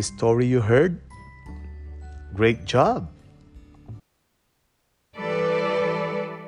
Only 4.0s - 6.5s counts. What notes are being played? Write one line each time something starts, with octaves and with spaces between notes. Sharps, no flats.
E3 G3 A4 B4 D5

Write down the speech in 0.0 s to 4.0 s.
story you heard? Great job!